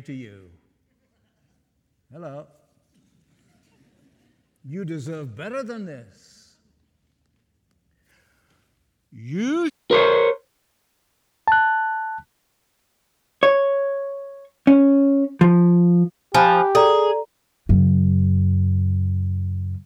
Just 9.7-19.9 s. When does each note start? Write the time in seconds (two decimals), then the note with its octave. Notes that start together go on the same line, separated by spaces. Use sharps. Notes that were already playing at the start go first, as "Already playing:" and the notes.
9.91 A#4 C5 C#5
11.48 A5 F#6
13.43 C#5
14.67 C#4
15.41 F3
16.34 F3 G4 G#5 B5 F#6
16.75 G#4 A4 D5 A#5
17.69 F#2 C#3